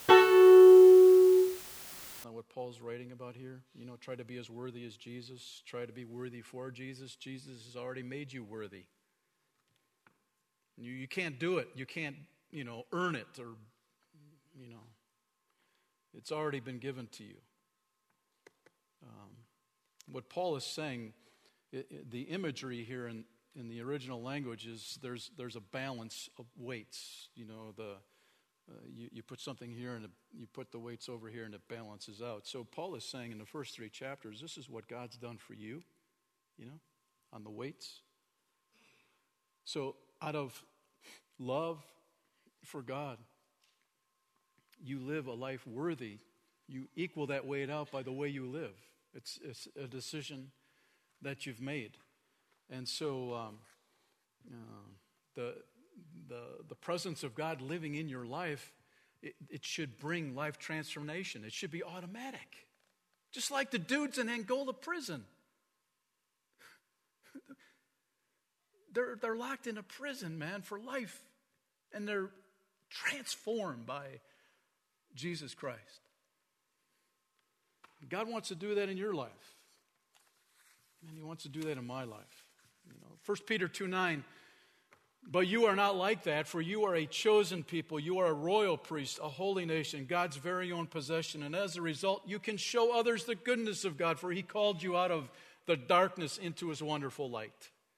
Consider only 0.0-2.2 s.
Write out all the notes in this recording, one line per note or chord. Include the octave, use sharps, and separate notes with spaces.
F#4 A4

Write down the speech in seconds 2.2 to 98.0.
not what Paul's writing about here. You know, try to be as worthy as Jesus, try to be worthy for Jesus. Jesus has already made you worthy. You, you can't do it. You can't, you know, earn it or, you know, it's already been given to you. Um, what Paul is saying, it, it, the imagery here in, in the original language is there's, there's a balance of weights. You know, the, uh, you, you put something here and you put the weights over here and it balances out. So Paul is saying in the first three chapters, this is what God's done for you, you know, on the weights. So out of love for God, you live a life worthy. You equal that weight out by the way you live. It's, it's a decision that you've made. And so um, uh, the, the, the presence of God living in your life, it, it should bring life transformation. It should be automatic. Just like the dudes in Angola prison. they're, they're locked in a prison, man, for life. And they're transformed by Jesus Christ. God wants to do that in your life. And He wants to do that in my life. You know, 1 Peter 2 9. But you are not like that, for you are a chosen people. You are a royal priest, a holy nation, God's very own possession. And as a result, you can show others the goodness of God, for He called you out of the darkness into His wonderful light.